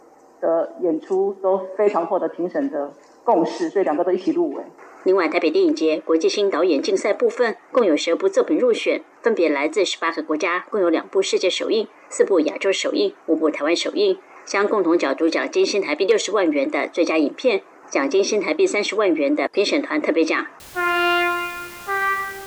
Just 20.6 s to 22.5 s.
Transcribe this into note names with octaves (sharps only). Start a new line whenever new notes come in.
F4
G4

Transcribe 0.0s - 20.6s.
的演出都非常获得评审的共识，所以两个都一起入围。”另外，台北电影节国际新导演竞赛部分共有十部作品入选，分别来自十八个国家，共有两部世界首映、四部亚洲首映、五部台湾首映，将共同角逐奖金新台币六十万元的最佳影片，奖金新台币三十万元的评审团特别奖。